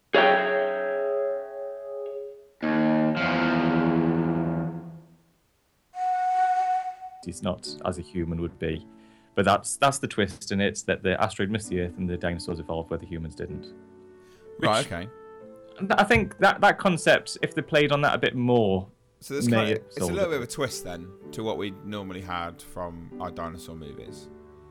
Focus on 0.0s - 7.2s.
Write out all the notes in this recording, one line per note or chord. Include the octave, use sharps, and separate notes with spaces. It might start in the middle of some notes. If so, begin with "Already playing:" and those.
G#4 C#5 E5 G5
D#2
E2 F3
F#5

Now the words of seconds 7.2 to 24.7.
He's not as a human would be. But that's that's the twist in it that the asteroid missed the Earth and the dinosaurs evolved where the humans didn't. Right. Okay. I think that that concept, if they played on that a bit more, So May kind of, it's a little it. bit of a twist then to what we normally had from our dinosaur movies.